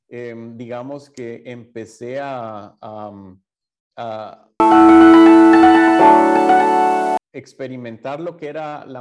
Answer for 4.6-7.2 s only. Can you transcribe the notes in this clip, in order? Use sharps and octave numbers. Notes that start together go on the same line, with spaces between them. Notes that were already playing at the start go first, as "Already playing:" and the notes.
Already playing: A3 E4 E5
F#5
F#5
F#5
B5
A5
A5
F#5
A5
B5
F#3 A3 D4
A5
F#5
A5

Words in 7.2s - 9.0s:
experimentar lo que era la